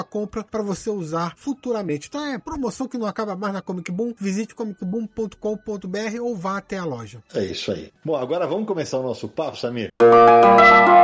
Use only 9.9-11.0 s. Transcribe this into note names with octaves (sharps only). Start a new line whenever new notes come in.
A#2
D6
G#5
G3
E5
A5
F4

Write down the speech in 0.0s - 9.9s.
compra para você usar futuramente. Então é promoção que não acaba mais na Comic Boom. Visite comicboom.com.br ou vá até a loja. É isso aí. Bom, agora vamos começar o nosso papo, Samir.